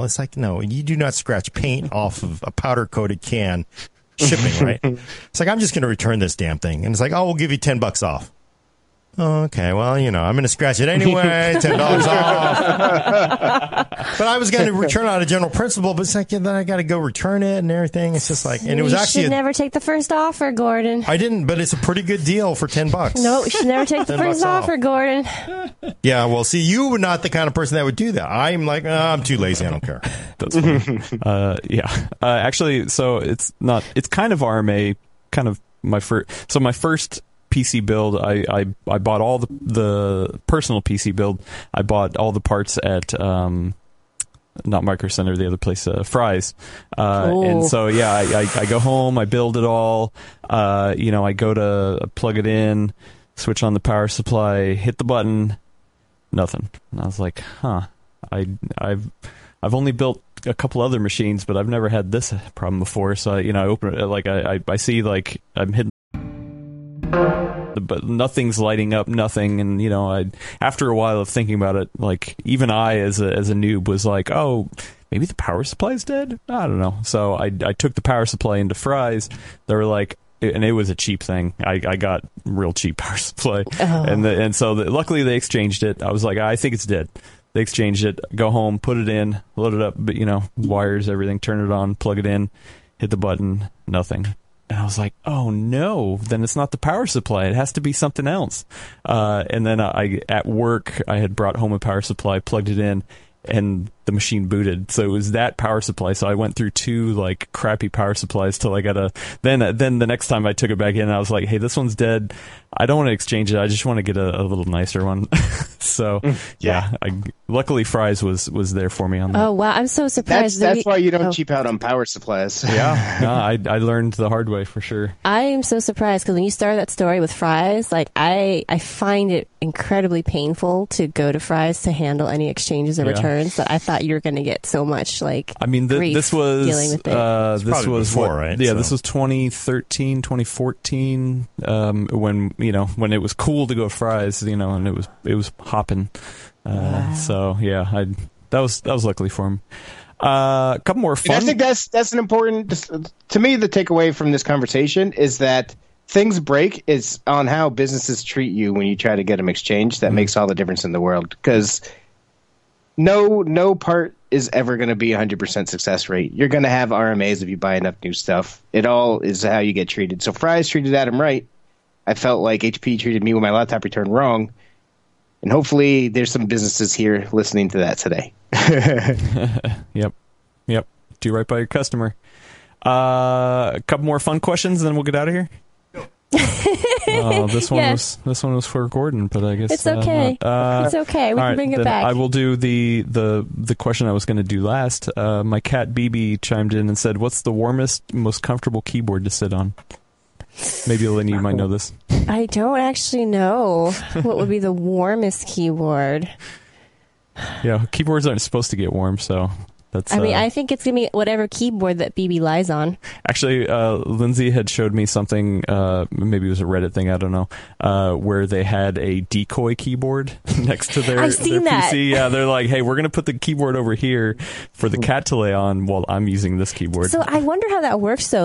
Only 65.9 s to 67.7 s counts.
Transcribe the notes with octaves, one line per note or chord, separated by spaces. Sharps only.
D3
D#3
F3
D#3
D#3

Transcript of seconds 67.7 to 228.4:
the button, nothing's lighting up, nothing. And, you know, I, after a while of thinking about it, like, even I, as a, as a noob, was like, oh, maybe the power supply's dead? I don't know. So I, I took the power supply into Fry's. They were like, and it was a cheap thing. I, I got real cheap power supply, oh. and the, and so the, luckily they exchanged it. I was like, I think it's dead. They exchanged it. Go home, put it in, load it up, but you know, wires, everything. Turn it on, plug it in, hit the button, nothing. And I was like, oh no, then it's not the power supply. It has to be something else. Uh, and then I, at work, I had brought home a power supply, plugged it in, and the machine booted. So it was that power supply. So I went through two like crappy power supplies till I got a. Then then the next time I took it back in, I was like, hey, this one's dead. I don't want to exchange it. I just want to get a, a little nicer one. so mm, yeah, I, luckily Fry's was was there for me on that. Oh wow, I'm so That's surprised. that that's we- why you don't oh. cheap out on power supplies. Yeah, no, I I learned the hard way for sure. I am so surprised because when you started that story with Fry's, like I, I find it incredibly painful to go to Fry's to handle any exchanges or Yeah. returns. That I thought you were going to get so much like. I mean, th- grief this was dealing with it. uh, this was before, what- right? Yeah, So- this was 2013, 2014, um, when you know when it was cool to go Fry's, you know, and it was it was hopping. Uh, Wow. So yeah, I that was that was luckily for him. Uh, a couple more And I think that's that's an important. To me, the takeaway from this conversation is that things break is on how businesses treat you when you try to get them exchanged. That Mm-hmm. makes all the difference in the world because no no part is ever going to be a hundred percent success rate. You're going to have RMAs if you buy enough new stuff. It all is how you get treated. So Fry's treated Adam right. I felt like HP treated me with my laptop return wrong. And hopefully, there's some businesses here listening to that today. Yep, yep. Do right by your customer. Uh, a couple more fun questions, and then we'll get out of here. Oh, this one Yes. was this one was for Gordon, but I guess It's uh, okay. not. Uh, it's okay. We can right, bring it back. I will do the the the question I was going to do last. Uh, my cat BB chimed in and said, "What's the warmest, most comfortable keyboard to sit on?" Maybe Lenny, you might know this. I don't actually know what would be the warmest keyboard. Yeah, keyboards aren't supposed to get warm, so that's. I mean, uh, I think it's gonna be whatever keyboard that BB lies on. Actually, uh, Lindsay had showed me something. Uh, maybe it was a Reddit thing. I don't know. Uh, where they had a decoy keyboard next to their, I've seen their that. PC. Yeah, they're like, "Hey, we're gonna put the keyboard over here for the cat to lay on while I'm using this keyboard." So I wonder how that works though.